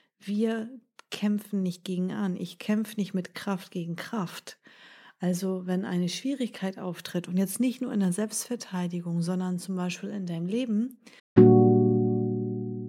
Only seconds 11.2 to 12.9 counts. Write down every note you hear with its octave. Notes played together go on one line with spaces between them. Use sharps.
A#2 G3 A#3 D4 F#4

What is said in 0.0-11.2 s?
Wir kämpfen nicht gegen an. Ich kämpfe nicht mit Kraft gegen Kraft, also wenn eine Schwierigkeit auftritt und jetzt nicht nur in der Selbstverteidigung, sondern zum Beispiel in deinem Leben,